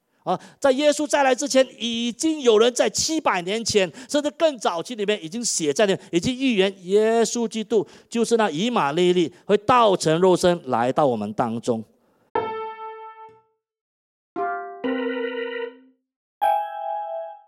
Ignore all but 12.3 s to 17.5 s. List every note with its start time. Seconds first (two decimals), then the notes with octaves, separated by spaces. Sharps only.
12.35 A4
14.36 F4 G4
14.84 C4 A#4 B4
16.42 E5 G5 G#5